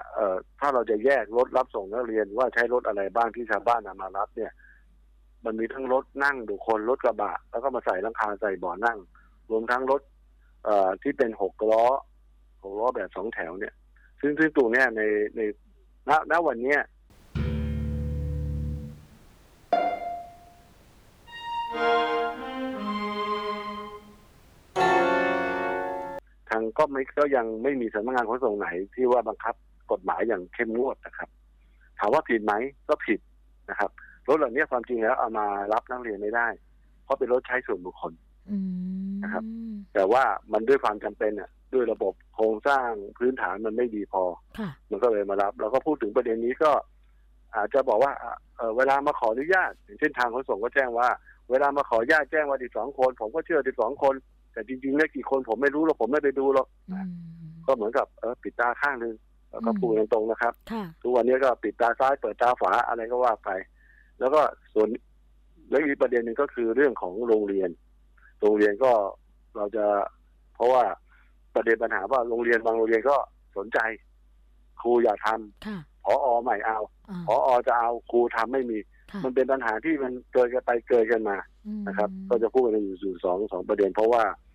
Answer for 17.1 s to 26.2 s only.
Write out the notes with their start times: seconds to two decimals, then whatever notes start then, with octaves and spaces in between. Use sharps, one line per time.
17.35 D2 A2 C3 E3
19.73 F5
21.29 A#5
21.71 A#3 D#4 A#4 F5 G#5 C6
22.36 C4
22.76 G#3 C6
24.76 F#2 C3 F3 F#3 A#3 C#4 F#4 A5